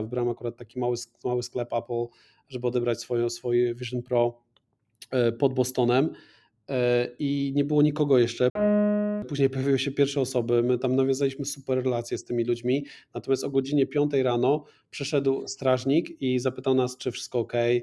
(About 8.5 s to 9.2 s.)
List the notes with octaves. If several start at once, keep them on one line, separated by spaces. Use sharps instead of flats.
G#3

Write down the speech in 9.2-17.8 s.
Później pojawiły się pierwsze osoby, my tam nawiązaliśmy super relacje z tymi ludźmi, natomiast o godzinie 5 rano przyszedł strażnik i zapytał nas, czy wszystko ok,